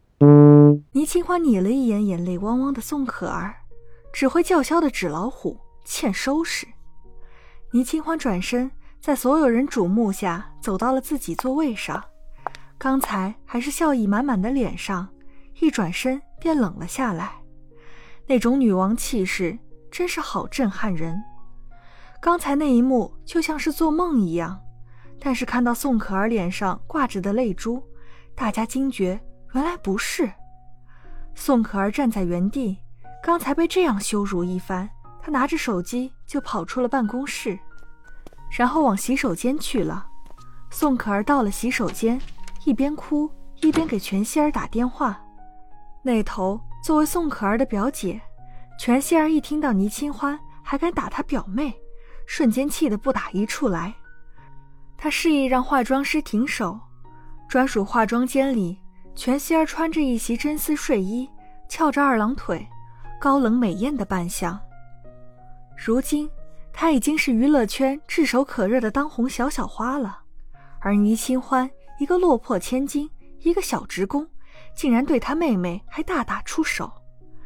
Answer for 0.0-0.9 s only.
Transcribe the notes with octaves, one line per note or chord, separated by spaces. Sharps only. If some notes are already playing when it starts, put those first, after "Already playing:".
D3